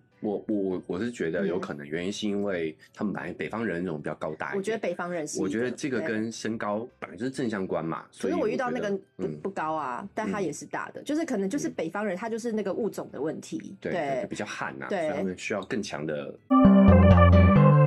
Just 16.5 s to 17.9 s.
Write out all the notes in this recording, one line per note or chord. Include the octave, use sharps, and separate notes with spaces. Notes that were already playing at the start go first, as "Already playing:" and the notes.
Already playing: C4 D5
G3
F2 C5
D5
F2
D5
G3 D5
D3 C5